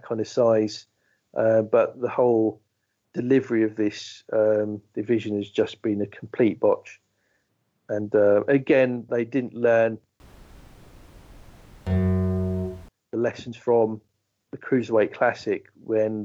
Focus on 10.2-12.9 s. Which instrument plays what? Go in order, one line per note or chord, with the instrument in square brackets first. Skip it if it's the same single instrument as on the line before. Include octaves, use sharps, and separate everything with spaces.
[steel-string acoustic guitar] F#2